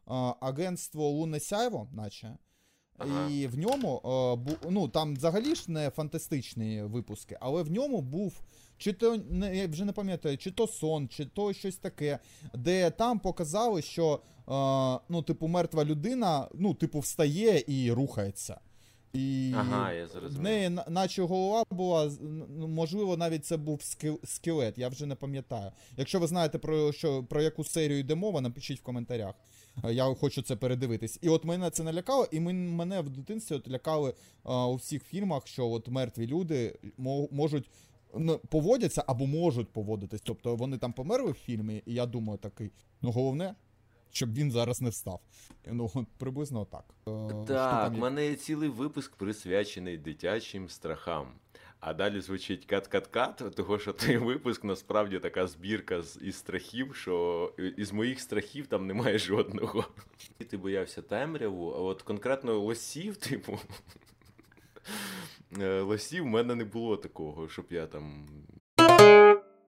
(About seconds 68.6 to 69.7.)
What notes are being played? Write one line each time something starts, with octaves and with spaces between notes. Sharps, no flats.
E4
F4
G#3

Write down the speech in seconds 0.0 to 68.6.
Агентство Лунне Сяйво, наче. Ага. І в ньому е, ну там взагалі ж не фантастичні випуски, але в ньому був чи то я вже не пам'ятаю, чи то сон, чи то щось таке, де там показали, що е, ну, типу, мертва людина, ну, типу, встає і рухається. І Ага, я в неї наче голова була, ну, можливо, навіть це був скелет, я вже не пам'ятаю. Якщо ви знаєте про що про яку серію йде мова, напишіть в коментарях. Е, Я хочу це передивитись. І от мене це налякало, і мен- мене в дитинстві от лякали а, у всіх фільмах, що от мертві люди можуть ну, поводяться або можуть поводитись. Тобто вони там померли в фільмі, і я думаю такий. Ну головне, щоб він зараз не встав. Ну, приблизно так. Е, Так, там в мене є цілий випуск присвячений дитячим страхам. А далі звучить cut-cut-cut, того що той випуск насправді така збірка з із страхів, що із моїх страхів там немає жодного. Ти боявся темряву, а от конкретно лосів, типу. е, Лосів в мене не було такого, щоб я там